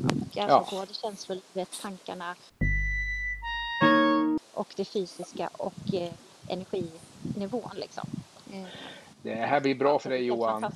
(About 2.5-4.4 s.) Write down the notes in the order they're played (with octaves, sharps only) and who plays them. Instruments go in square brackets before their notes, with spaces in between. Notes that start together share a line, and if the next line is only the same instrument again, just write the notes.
[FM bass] G1 [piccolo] B6
[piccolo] A#5
[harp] A#3 D#4 A#4 [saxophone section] C#5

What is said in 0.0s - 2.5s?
Och alltså Ja. både känslolivet, tankarna